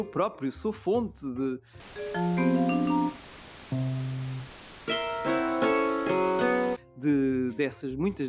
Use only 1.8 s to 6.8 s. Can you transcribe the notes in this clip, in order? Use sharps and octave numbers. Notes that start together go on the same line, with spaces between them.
G#4 D5
F3 F4 A5
B3 C4 G4 C5
F5
D4
D4 A#5
C3
A#4 E5 C6
C4 E4 C#5 F#5
C#4 A4 C#5
F#3 G#4
B3 F#5